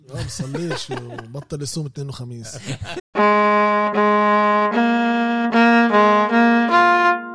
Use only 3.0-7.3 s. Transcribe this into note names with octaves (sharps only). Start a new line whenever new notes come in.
G#3
G#3
A#3
A#3
G#3
A#3
F4